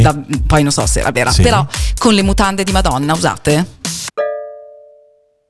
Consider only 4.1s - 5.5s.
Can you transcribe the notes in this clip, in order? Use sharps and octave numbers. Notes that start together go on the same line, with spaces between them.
A4 D5 D#5 F5